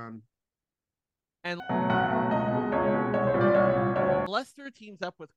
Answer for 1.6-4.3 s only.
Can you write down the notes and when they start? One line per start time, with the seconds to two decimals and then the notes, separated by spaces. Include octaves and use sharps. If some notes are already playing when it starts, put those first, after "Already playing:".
Already playing: F#5
1.69 B2 F#3 A3
1.90 B1 F#5
2.10 B2 F#3 A3
2.31 C#2 D#5
2.51 B2 G#3
2.72 C#2 C#5
2.93 B2 G#3
3.14 C2 C#5
3.27 C5
3.34 A#2 G3
3.41 D5
3.55 C2 C#5
3.75 A#2 G3
3.96 D2 C#5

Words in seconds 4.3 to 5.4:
Lester teams up with